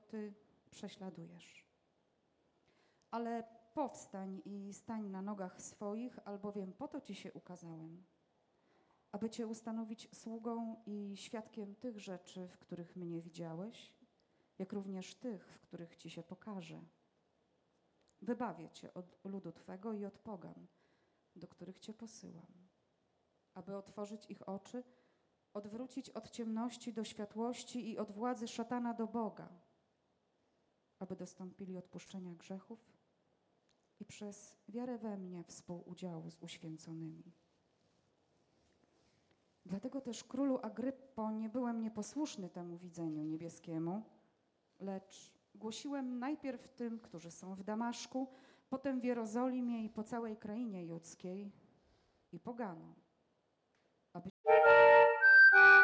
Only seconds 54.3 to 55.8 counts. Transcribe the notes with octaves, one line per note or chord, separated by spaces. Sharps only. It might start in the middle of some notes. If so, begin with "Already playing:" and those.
A4 A#4 D#5 G5
A#4 D5 A5 F6
G6
G4 G5 G#5 F#6